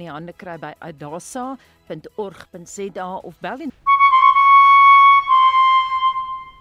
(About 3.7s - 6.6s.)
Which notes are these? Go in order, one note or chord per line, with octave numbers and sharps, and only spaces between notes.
C#6
C#6
C6
C#6
C#6
C6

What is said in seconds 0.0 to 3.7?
die hande kry by adasa.org.za of bel die